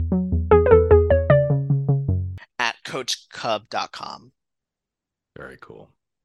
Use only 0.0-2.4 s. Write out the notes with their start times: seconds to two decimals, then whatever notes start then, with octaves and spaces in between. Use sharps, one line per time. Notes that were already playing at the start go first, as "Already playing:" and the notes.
Already playing: E2
0.12 F#3
0.32 E2
0.51 E2 G#4
0.66 B4
0.71 E2 A4
0.91 E2 G#4
1.10 E2 C#5
1.30 C#3 D5
1.50 C#3
1.70 C#3
1.89 C#3
2.08 F#2